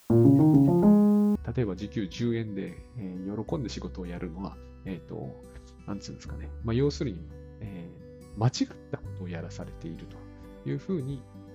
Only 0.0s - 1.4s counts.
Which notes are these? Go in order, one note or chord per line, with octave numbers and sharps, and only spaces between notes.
A#2
C#3
D#3
C#3
F3
G#3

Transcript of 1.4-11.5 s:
例えば時給10円で、えー喜んで仕事をやるのは、えっ、と、なんつうんですかね。まあ、要するに、えー間違ったことをやらされているというふうに